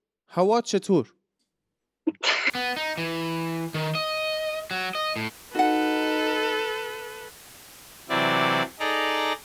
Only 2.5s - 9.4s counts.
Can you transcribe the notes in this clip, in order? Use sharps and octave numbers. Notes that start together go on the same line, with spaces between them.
B3
D#4
E3
D#3
D#5
F#3
D#5
A2
D#4 F#4 A4 B4 F#5
C3 E3 F#3 E4 D5
D#4 G#4 A4 D5 A#5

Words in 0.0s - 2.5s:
هوا چطور؟